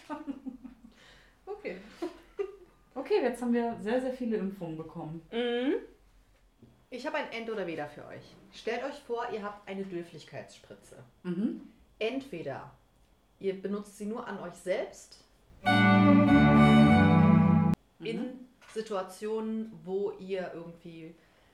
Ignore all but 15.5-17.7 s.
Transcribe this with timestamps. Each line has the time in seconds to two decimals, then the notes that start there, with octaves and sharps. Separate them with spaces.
15.66 A2 G3 D4 F#5
16.26 D2 D3 A3 D4 F#5
16.57 F#5
16.88 G2 E3 A3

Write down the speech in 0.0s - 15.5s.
Okay. Okay, jetzt haben wir sehr, sehr viele Impfungen bekommen. Mhm. Ich habe ein End oder Weder für euch. Stellt euch vor, ihr habt eine Dürflichkeitsspritze. Mhm. Entweder ihr benutzt sie nur an euch selbst